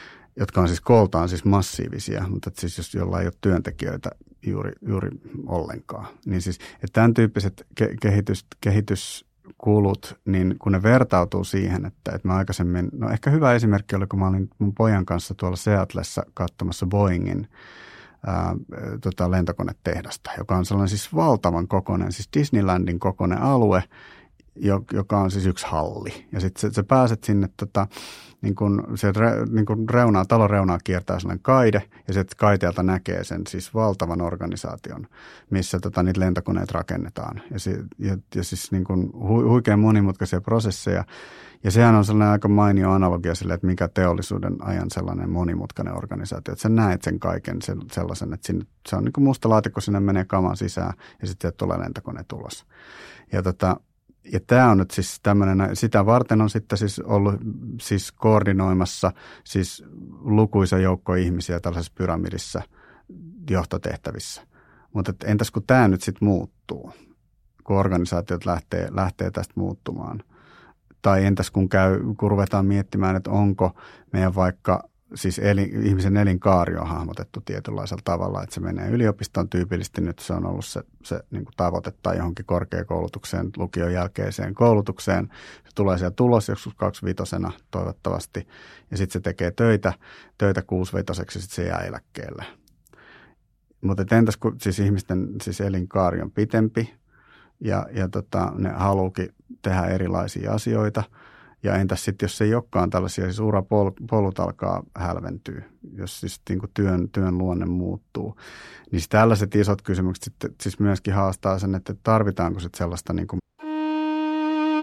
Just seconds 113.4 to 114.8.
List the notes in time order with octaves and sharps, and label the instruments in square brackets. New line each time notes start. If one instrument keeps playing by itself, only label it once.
[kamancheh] D#4